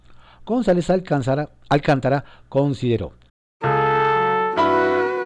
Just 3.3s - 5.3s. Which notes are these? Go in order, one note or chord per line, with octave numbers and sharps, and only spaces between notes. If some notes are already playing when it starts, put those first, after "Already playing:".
C#2 G#4 A4
F#3
G2 E4 F#4 B4 B5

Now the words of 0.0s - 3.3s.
González Alcántara, Alcántara consideró